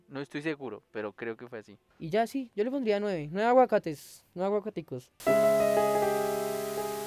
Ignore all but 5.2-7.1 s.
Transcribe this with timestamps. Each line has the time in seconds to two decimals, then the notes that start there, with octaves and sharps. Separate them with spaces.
5.27 C#3 G#3 E5
5.43 E5
5.60 D#5
5.77 G#4
5.95 G#4
6.02 G4
6.77 G#4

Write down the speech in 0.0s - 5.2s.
No estoy seguro, pero creo que fue así. Y ya sí, yo le pondría nueve. Nueve aguacates, nueve aguacaticos.